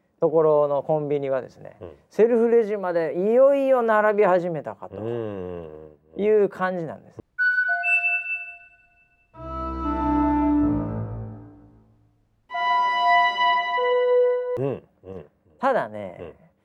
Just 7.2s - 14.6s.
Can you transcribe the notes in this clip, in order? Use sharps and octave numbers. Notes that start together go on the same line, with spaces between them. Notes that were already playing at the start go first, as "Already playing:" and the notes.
F#6
F#6
F5
E7
C2 E4
D4
A1
F5 B5
B4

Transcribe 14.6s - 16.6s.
うんうんただね、うん。